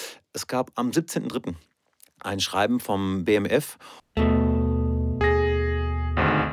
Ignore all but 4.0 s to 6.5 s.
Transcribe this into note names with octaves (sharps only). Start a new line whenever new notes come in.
D#2 B2 A3
D#2 G#4 A#6
G#1 D2 G#2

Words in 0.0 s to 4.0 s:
es gab am 17.03. ein Schreiben vom BMF